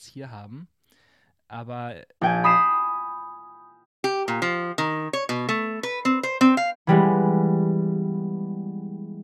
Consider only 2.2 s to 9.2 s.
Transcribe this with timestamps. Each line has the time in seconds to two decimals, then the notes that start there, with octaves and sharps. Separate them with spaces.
2.21 A#1 G5 G#5
2.44 B5 D#6 B6 C7 E7
4.04 G4
4.28 A#2
4.42 F3
4.78 D#3
5.13 C#5
5.29 B2
5.49 A3
5.83 B4
6.05 C4
6.23 C5
6.41 C4
6.57 F5
6.87 E3 G3 G#3 B3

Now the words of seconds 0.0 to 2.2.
hier haben. Aber